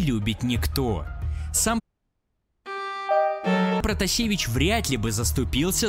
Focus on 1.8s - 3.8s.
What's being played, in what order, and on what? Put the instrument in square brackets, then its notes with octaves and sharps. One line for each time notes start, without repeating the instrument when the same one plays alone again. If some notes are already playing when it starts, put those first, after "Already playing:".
[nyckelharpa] G4
[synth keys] D#5 G5
[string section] F#3 [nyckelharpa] A4 A#4